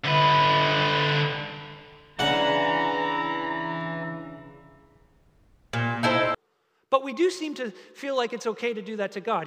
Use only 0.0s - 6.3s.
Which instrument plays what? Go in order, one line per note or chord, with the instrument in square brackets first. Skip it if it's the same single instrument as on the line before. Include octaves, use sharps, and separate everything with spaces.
[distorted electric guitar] D3 B4
[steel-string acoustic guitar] C#3 D4 [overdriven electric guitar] E3 [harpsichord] F#5 [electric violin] A#5
[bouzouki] A#2
D#4 E4 A4 C5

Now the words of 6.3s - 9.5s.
But we do seem to feel like it's okay to do that to God.